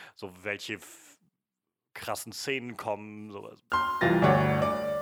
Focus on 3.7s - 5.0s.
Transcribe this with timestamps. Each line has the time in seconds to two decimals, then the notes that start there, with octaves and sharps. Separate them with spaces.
3.72 C6 F6
4.01 C2 E3 F4 A6 A#6
4.22 G1 D2 A3 C#5 D5 F#5
4.62 D5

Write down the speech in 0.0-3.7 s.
So, welche krassen Szenen kommen, so